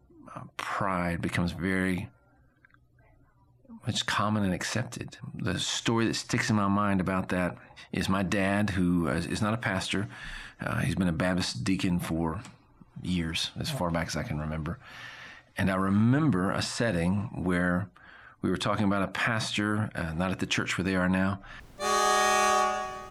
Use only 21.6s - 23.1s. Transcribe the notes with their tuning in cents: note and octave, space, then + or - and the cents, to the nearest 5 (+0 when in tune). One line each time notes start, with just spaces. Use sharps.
G#3 +0 F#4 +25 D5 +20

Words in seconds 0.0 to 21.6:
pride becomes very much common and accepted. The story that sticks in my mind about that is my dad, who is not a pastor. Uh, he's been a Baptist deacon for years, as far back as I can remember. And I remember a setting where we were talking about a pastor, uh, not at the church where they are now,